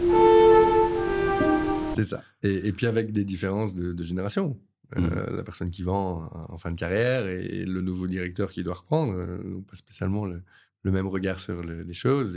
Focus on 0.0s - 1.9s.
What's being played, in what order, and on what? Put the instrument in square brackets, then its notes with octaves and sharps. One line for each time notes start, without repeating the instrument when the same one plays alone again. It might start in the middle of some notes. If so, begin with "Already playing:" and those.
Already playing: [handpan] F4
[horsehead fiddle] A4
G4
[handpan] D#4